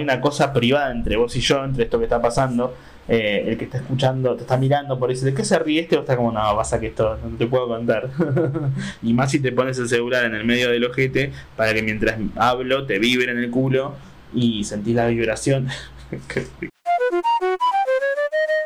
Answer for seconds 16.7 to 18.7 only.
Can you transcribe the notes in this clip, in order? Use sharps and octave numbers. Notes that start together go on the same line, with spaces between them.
F5
B4
F4
A#5
F#4
B5
G5
C5
C#5
D5
D#5
D#5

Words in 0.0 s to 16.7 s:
una cosa privada entre vos y yo, entre esto que está pasando eh, el que está escuchando te está mirando por eso, ¿de qué se ríe este? O está como, no, pasa que esto no te puedo contar. y más si te pones el celular en el medio del ojete para que mientras hablo te vibre en el culo y sentís la vibración. ¿De